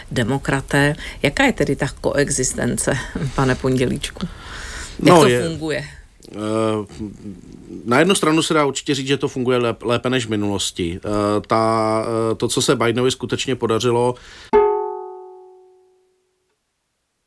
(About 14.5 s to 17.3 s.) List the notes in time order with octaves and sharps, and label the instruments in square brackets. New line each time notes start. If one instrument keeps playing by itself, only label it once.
[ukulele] F#4 G#4 A5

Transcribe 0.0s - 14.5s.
demokraté. Jaká je tedy ta koexistence, pane Pondělíčku? Jak no, to je, funguje? Eh, na jednu stranu se dá určitě říct, že to funguje lépe než v minulosti. Eh, ta, eh, to, co se Bidenovi skutečně podařilo,